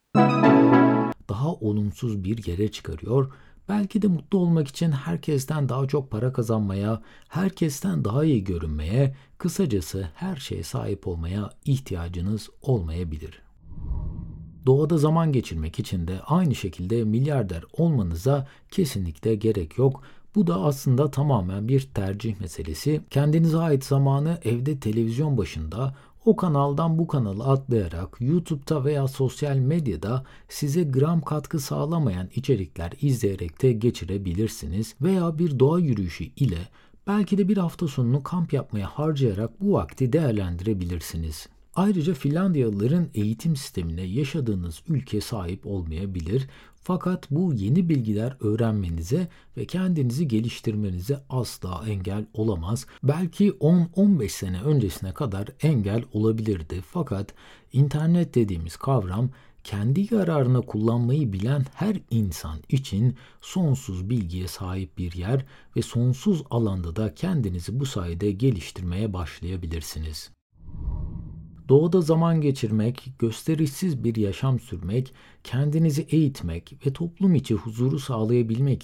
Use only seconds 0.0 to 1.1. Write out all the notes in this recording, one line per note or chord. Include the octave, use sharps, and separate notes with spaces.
C#3 G#3 B3 E4 E6
D#6
B2 A3 C#4 E4 A5
B2 A3 C#4 E4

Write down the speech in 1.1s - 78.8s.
daha olumsuz bir yere çıkarıyor Belki de mutlu olmak için herkesten daha çok para kazanmaya, herkesten daha iyi görünmeye, kısacası her şeye sahip olmaya ihtiyacınız olmayabilir. Doğada zaman geçirmek için de aynı şekilde milyarder olmanıza kesinlikle gerek yok. Bu da aslında tamamen bir tercih meselesi. Kendinize ait zamanı evde televizyon başında o kanaldan bu kanala atlayarak YouTube'da veya sosyal medyada size gram katkı sağlamayan içerikler izleyerek de geçirebilirsiniz veya bir doğa yürüyüşü ile belki de bir hafta sonunu kamp yapmaya harcayarak bu vakti değerlendirebilirsiniz. Ayrıca Finlandiyalıların eğitim sistemine yaşadığınız ülke sahip olmayabilir fakat bu yeni bilgiler öğrenmenize ve kendinizi geliştirmenize asla engel olamaz. Belki 10-15 sene öncesine kadar engel olabilirdi fakat internet dediğimiz kavram kendi yararına kullanmayı bilen her insan için sonsuz bilgiye sahip bir yer ve sonsuz alanda da kendinizi bu sayede geliştirmeye başlayabilirsiniz. Doğada zaman geçirmek, gösterişsiz bir yaşam sürmek, kendinizi eğitmek ve toplum içi huzuru sağlayabilmek